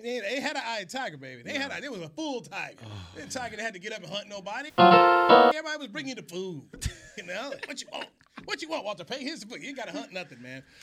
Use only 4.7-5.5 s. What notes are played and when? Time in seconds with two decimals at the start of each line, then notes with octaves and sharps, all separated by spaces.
4.78 F3 F#3 F4
4.91 F4 A4 A#4 C5 A5
5.29 A#3 B3 D#4 E4 C#5